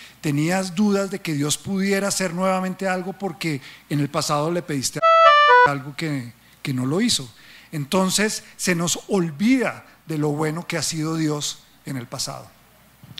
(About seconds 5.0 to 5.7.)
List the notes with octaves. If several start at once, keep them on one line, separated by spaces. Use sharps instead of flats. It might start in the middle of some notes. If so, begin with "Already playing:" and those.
E5
D5
B4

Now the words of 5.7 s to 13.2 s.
algo que, que no lo hizo. Entonces se nos olvida de lo bueno que ha sido Dios en el pasado.